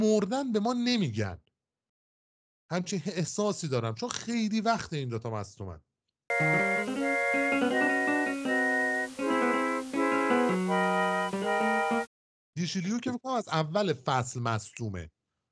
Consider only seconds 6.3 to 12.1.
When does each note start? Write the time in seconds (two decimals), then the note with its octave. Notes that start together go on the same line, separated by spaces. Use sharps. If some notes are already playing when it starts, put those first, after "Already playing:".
Already playing: A#4 C#5 F5
6.40 D#3
6.53 F#3
6.59 G3
6.77 G#3
6.88 C4
6.96 C#4 A#4 C#5 F5
7.34 C#4
7.52 C#4
7.61 B3
7.70 C4 F#4 B4 D#5
7.81 D4
7.89 C#4
8.07 D4
8.26 C#4
8.44 C4 F#4 B4 D#5
9.19 C#4 E4 G#4 C5
9.30 C4
9.42 B3
9.54 C4
9.93 C#4 E4 G#4 C5
10.12 C#4
10.30 B3
10.49 F#3
10.67 A#4 D#5 G5 B5
11.33 G3
11.42 G#3 A#4 D#5 G5 B5
11.60 A3
11.91 A#3